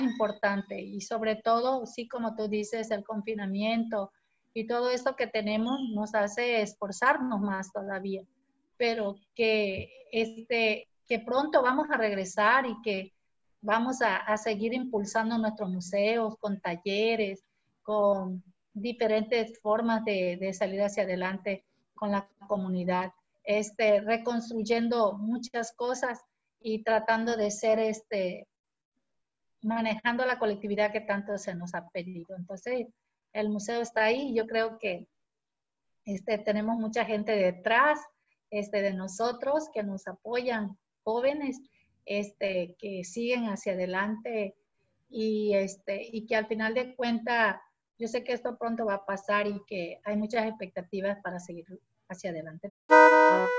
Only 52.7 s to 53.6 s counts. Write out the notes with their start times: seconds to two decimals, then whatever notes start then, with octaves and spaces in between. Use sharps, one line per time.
52.91 D#4 B4
53.11 D#4
53.30 F#3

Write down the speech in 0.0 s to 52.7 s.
importante. Y sobre todo, sí, como tú dices, el confinamiento y todo esto que tenemos nos hace esforzarnos más todavía. Pero que, este, que pronto vamos a regresar y que vamos a, a seguir impulsando nuestros museos con talleres, con diferentes formas de, salir hacia adelante con la comunidad, este, reconstruyendo muchas cosas y tratando de ser, este, manejando la colectividad que tanto se nos ha pedido. Entonces, el museo está ahí. Yo creo que este, tenemos mucha gente detrás este, de nosotros que nos apoyan, jóvenes este, que siguen hacia adelante y, este, y que al final de cuentas yo sé que esto pronto va a pasar y que hay muchas expectativas para seguir hacia adelante.